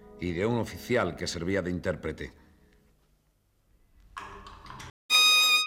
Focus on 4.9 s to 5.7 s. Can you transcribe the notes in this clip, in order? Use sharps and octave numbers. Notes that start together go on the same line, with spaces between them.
D#6